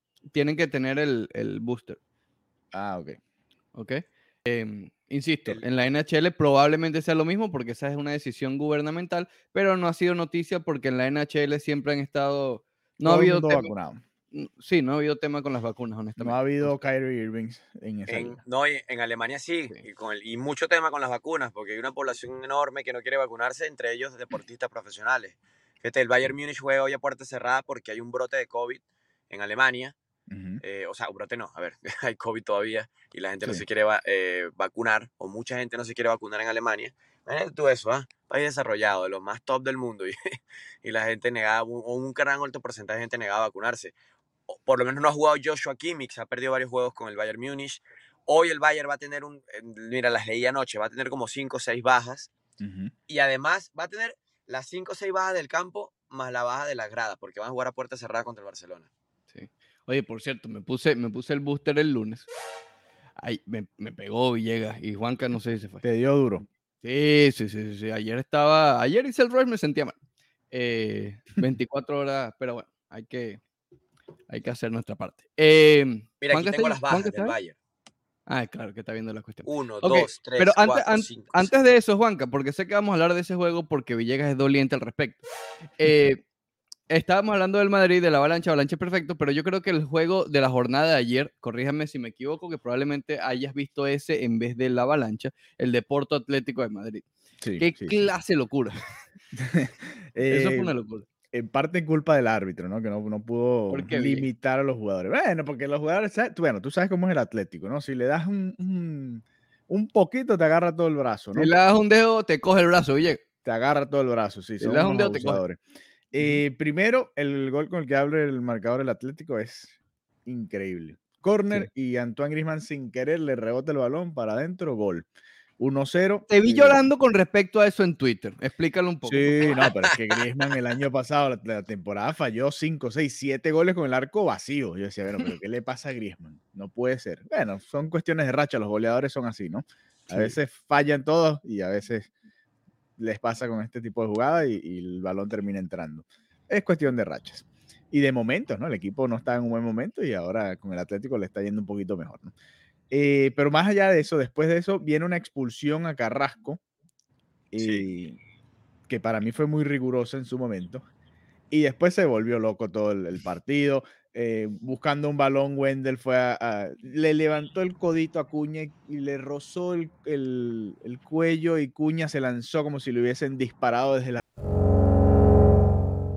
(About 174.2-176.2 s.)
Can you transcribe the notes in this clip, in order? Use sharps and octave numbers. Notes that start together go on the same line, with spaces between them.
F#1 C#2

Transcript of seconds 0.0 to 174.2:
Tienen que tener el, el booster. Ah, ok. Ok. Em, insisto, en la NHL probablemente sea lo mismo porque esa es una decisión gubernamental, pero no ha sido noticia porque en la NHL siempre han estado. No ha habido. Tema, Sí, no ha habido tema con las vacunas, honestamente. No ha habido Kyrie Irving en esa. no, en Alemania sí, Y, con y mucho tema con las vacunas, porque hay una población enorme que no quiere vacunarse, entre ellos deportistas profesionales. Fíjate, el Bayern Múnich juega hoy a puerta cerrada porque hay un brote de COVID en Alemania eh, o sea, un brote no, a ver, hay COVID todavía y la gente no se quiere eh, vacunar, o mucha gente no se quiere vacunar en Alemania. Imagínate tú eso, ¿ah? País desarrollado, de los más top del mundo, y, y la gente negaba, o un gran alto porcentaje de gente negaba a vacunarse. por lo menos no ha jugado Joshua Kimmich, ha perdido varios juegos con el Bayern Múnich. Hoy el Bayern va a tener un, mira, las leí anoche, va a tener como 5 o 6 bajas. Y además va a tener las 5 o 6 bajas del campo más la baja de la grada, porque van a jugar a puerta cerrada contra el Barcelona. Oye, por cierto, me puse, me puse el booster el lunes. Ay, me, me, pegó Villegas y Juanca no sé si se fue. Te dio duro. Sí, sí, sí, sí. Ayer estaba, ayer hice el rush, me sentía mal. 24 eh, horas, pero bueno, hay que, hay que hacer nuestra parte. Eh, Mira, aquí tengo las bajas del Bayern. Ah, claro, que está viendo la cuestión. Uno, dos, tres, Pero antes, antes de eso, Juanca, porque sé que vamos a hablar de ese juego porque Villegas es doliente al respecto. Eh, estábamos hablando del Madrid, de la avalancha, avalancha perfecto, pero yo creo que el juego de la jornada de ayer, corríjame si me equivoco, que probablemente hayas visto ese en vez de la avalancha, el de Porto Atlético de Madrid. Qué clase locura. Eso fue una eh, locura. En parte culpa del árbitro, ¿no? Que no, no pudo limitar a los jugadores. Bueno, porque los jugadores, bueno, tú sabes cómo es el Atlético, ¿no? Si le das un, un, poquito, te agarra todo el brazo, ¿no? Si le das un dedo, te coge el brazo, oye. Te agarra todo el brazo, sí. Si le das un dedo, te coge. Eh, primero, el gol con el que abre el marcador del Atlético es increíble. Corner y Antoine Grisman sin querer le rebota el balón para adentro, gol. 1-0. Te vi llorando con respecto a eso en Twitter. Explícalo un poco. Sí, no, pero es que Griezmann el año pasado, la, temporada, falló 5, 6, 7 goles con el arco vacío. Yo decía, bueno, pero ¿qué le pasa a Griezmann? No puede ser. Bueno, son cuestiones de racha. Los goleadores son así, ¿no? A veces fallan todos y a veces les pasa con este tipo de jugada y, el balón termina entrando. Es cuestión de rachas. Y de momentos, ¿no? El equipo no está en un buen momento y ahora con el Atlético le está yendo un poquito mejor, ¿no? Eh, pero más allá de eso, después de eso, viene una expulsión a Carrasco, eh, que para mí fue muy rigurosa en su momento. Y después se volvió loco todo el partido. Eh, buscando un balón, Wendell fue a, le levantó el codito a Cuña y, le rozó el, el, cuello y Cuña se lanzó como si le hubiesen disparado desde la